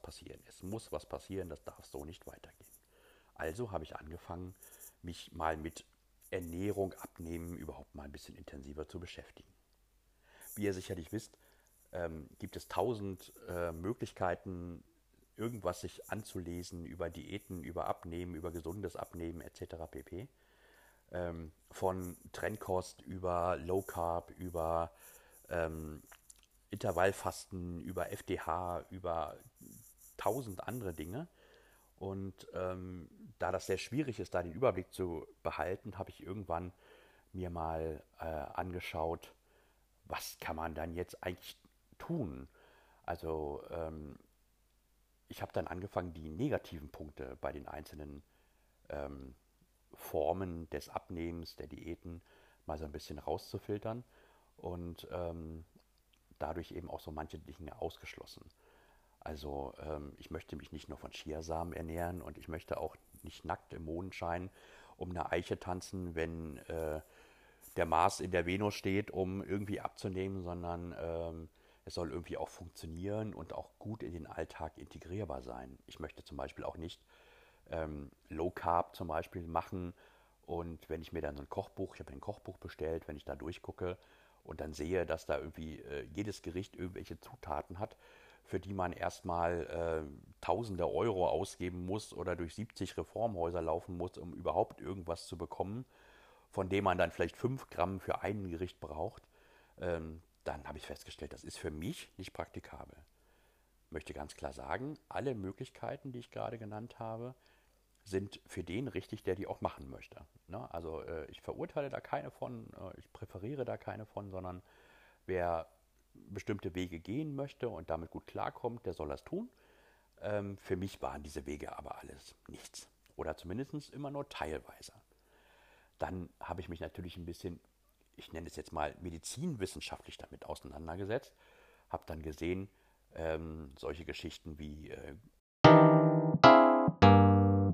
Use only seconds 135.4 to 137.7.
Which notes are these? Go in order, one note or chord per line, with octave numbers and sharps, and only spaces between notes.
D#3 E3 D4 G4 A#4 D#5
C4 D4 E4 G#4 E5 F5
G2 A#3 G#5